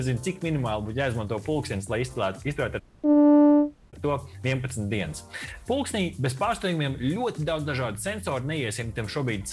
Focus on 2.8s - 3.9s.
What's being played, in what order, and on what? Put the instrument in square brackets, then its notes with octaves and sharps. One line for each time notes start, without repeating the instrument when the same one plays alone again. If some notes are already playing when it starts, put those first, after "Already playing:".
[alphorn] D4